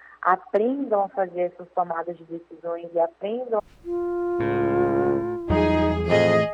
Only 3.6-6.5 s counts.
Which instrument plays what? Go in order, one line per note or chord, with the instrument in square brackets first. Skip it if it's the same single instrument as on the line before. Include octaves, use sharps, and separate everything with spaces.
[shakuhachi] F4
[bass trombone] C#2 [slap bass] A2
[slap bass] E2 F#3 G3 [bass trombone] D#4 [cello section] G#4
[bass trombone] F2 [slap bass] A2 E3 [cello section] G#4 D#5